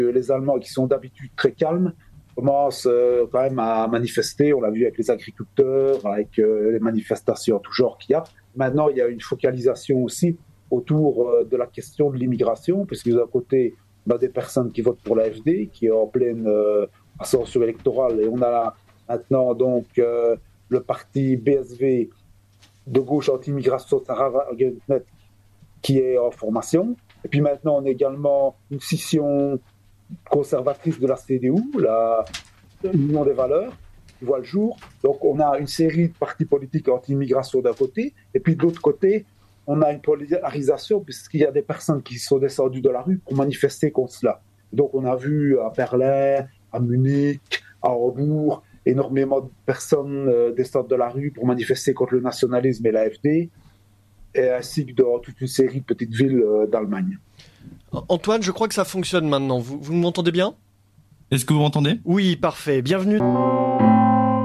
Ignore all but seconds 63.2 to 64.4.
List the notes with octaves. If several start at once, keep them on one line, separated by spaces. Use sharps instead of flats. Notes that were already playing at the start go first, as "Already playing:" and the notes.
Already playing: B2 G3
C4
A2 C4